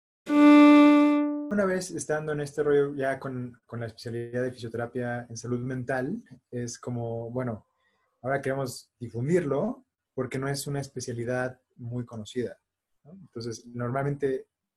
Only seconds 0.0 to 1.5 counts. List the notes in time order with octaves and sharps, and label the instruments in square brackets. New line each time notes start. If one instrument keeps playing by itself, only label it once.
[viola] D4